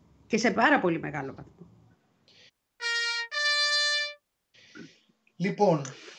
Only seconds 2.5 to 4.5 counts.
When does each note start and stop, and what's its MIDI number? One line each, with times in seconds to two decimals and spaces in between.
2.81 3.20 70
3.33 4.10 74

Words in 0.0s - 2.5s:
και σε πάρα πολύ μεγάλο βαθμό.